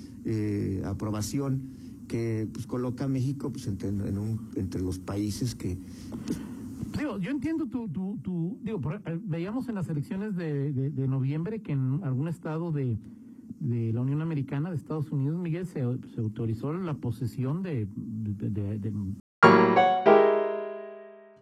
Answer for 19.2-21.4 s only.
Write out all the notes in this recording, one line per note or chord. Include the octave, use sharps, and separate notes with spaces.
A2 F#3 G3 A#3 C#6 F6
C#5 F#5
G#3 E4 G4 A#4